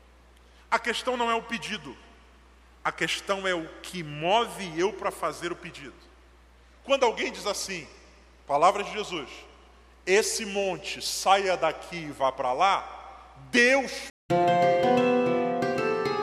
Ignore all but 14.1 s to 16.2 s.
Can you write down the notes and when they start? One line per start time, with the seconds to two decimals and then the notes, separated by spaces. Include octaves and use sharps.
14.30 F3
14.48 C5
14.62 G4
14.83 B3
14.97 E5
15.26 F3
15.62 G4
15.78 A4
16.05 G#4